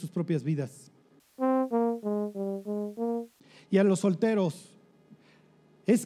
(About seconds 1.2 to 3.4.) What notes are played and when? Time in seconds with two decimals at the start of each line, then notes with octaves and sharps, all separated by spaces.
1.40 C4
1.72 A#3
2.04 G#3
2.35 G3
2.66 G#3
2.98 A#3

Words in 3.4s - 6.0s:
Y a los solteros, es